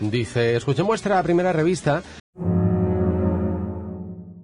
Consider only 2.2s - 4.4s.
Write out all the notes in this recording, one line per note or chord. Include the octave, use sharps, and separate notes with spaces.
F2 G#2 F#3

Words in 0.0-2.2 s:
Dice, escuché vuestra primera revista